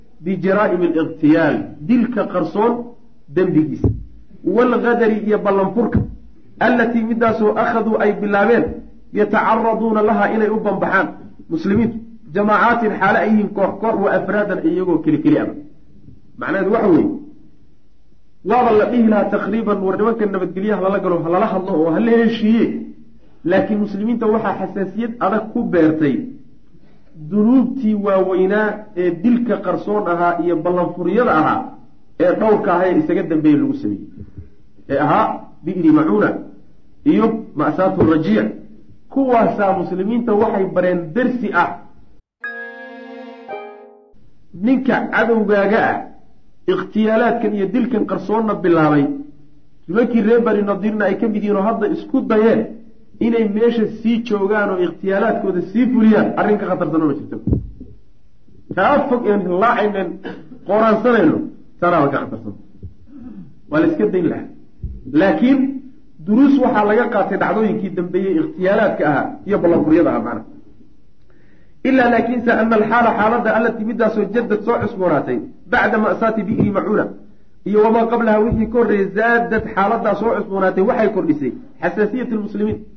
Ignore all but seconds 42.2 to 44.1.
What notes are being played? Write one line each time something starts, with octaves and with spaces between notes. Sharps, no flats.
A#3 C4 D#6 G#6
G#4 D#5 G5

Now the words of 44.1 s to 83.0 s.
ninka cadowgaaga ah ikhtiyaalaadkan iyo dilkan qarsoonna bilaabay. Nimankii reer bani nadiirna ay ka mid yihiin oo hadda isku dayeen inay meesha sii joogaan oo ikhtiyaalaadkooda sii fuliyaan arrin ka khatarsanoo ma jirto kaa fog een laacaynen qooraansanayno tanaaba ka khatarsan waa la iska dayn lahaa. Laakiin duruus waxaa laga qaatay dhacdooyinkii dambeeyey ikhtiyaalaadka ahaa iyo ballanfuryada ahaa macna ilaa laakiinse ana alxaala xaaladda allatii midaasoo jadad soo cusboonaatay bacda ma'saati bi'ri macuuna iyo wamaa qablaha wixii ka horreeyey zaadad xaaladaa soo cusboonaatay waxay kordhisay xasaasiyat lmuslimiin